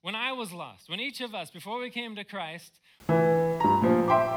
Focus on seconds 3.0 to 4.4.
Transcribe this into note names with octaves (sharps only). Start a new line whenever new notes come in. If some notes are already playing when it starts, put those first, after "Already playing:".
E3
G2 A#5
A#2 F3
E5 G5 C6 D6